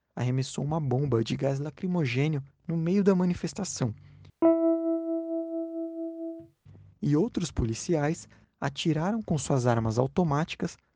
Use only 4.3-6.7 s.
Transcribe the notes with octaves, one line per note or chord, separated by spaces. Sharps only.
E4 E5